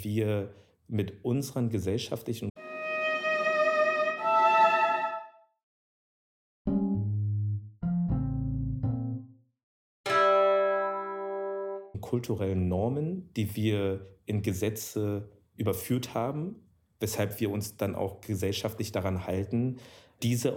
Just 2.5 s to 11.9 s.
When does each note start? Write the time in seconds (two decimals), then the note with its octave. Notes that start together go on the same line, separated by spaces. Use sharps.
2.61 D#5
4.21 E5 A5
6.67 G3 G#3 C#4
6.95 G#2
7.83 F3
8.08 A1 C#3 E3 C4
8.83 A#2 C4
10.06 G3 E4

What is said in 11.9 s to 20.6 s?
und kulturellen Normen, die wir in Gesetze überführt haben, weshalb wir uns dann auch gesellschaftlich daran halten, diese